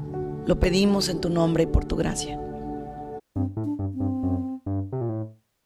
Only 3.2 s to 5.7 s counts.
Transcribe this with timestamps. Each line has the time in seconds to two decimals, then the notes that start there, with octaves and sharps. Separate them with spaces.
3.36 G2 C4
3.57 A2
3.64 D4
3.79 G2
3.94 C4
4.00 G2
4.23 F#2
4.66 G2
4.93 C3
5.01 A#2
5.09 A2